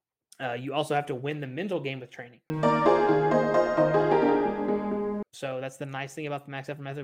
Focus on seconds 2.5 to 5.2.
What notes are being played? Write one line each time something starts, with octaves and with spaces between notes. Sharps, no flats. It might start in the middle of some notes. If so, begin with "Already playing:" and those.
Already playing: D#3
A#3 A#4 D5
F4 G#4 C5
D#3 G#4
A#3 C5 D#5
F4 C5 D#5
D#3 C5 D#5
G#4 C5
F4
G4 A#4
D4 A#4
G#4
G#3
G#3
G#3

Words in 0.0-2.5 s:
Uh, you also have to win the mental game with training.